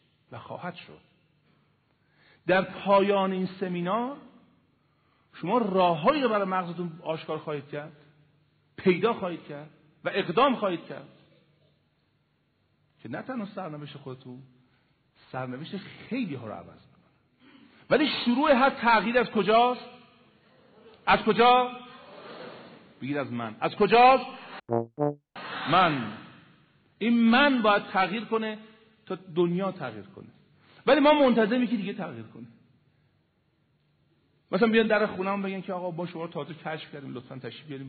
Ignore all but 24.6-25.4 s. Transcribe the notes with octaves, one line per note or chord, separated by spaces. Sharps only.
A#2
D3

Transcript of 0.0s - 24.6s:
و خواهد شد. در پایان این سمینار شما راههایی رو برای مغزتون آشکار خواهید کرد. پیدا خواهید کرد و اقدام خواهید کرد. که نه تنها سرنوشت خودتون سرنوشت خیلی ها رو عوض می‌کنه. ولی شروع هر تغییر از کجاست؟ از کجا؟ بگید از من. از کجاست؟